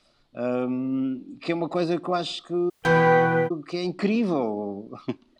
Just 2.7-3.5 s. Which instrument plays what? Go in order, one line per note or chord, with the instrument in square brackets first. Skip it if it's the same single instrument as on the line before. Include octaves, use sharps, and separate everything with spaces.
[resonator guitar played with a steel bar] B2 B3 [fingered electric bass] E3 [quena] B4 [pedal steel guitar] G5